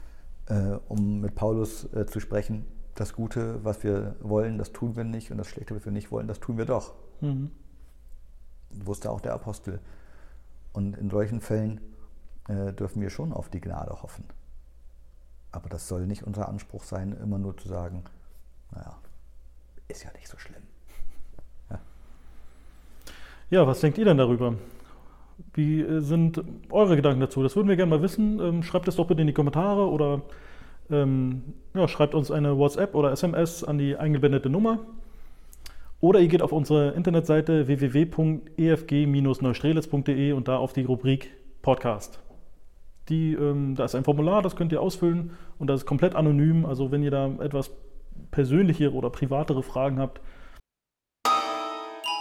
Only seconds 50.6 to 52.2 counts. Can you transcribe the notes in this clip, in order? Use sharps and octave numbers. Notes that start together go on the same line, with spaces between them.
D#4 E4 A4 G5 D#6
G#5 B5 F7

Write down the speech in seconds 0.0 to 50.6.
äh, um mit Paulus äh, zu sprechen, das Gute, was wir wollen, das tun wir nicht und das Schlechte, was wir nicht wollen, das tun wir doch. mhm. Wusste auch der Apostel. Und in solchen Fällen äh, dürfen wir schon auf die Gnade hoffen. Aber das soll nicht unser Anspruch sein, immer nur zu sagen, naja, ist ja nicht so schlimm. Ja, was denkt ihr denn darüber? Wie äh, sind eure Gedanken dazu? Das würden wir gerne mal wissen. Ähm, schreibt es doch bitte in die Kommentare oder ähm, ja, schreibt uns eine WhatsApp oder SMS an die eingeblendete Nummer. Oder ihr geht auf unsere Internetseite www.efg-neustrelitz.de und da auf die Rubrik Podcast. Die, ähm, da ist ein Formular, das könnt ihr ausfüllen und das ist komplett anonym. Also wenn ihr da etwas persönlichere oder privatere Fragen habt,